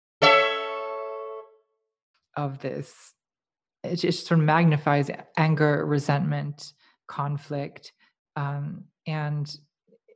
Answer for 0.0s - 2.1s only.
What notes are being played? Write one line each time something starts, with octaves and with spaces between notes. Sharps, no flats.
A4 C#5 E5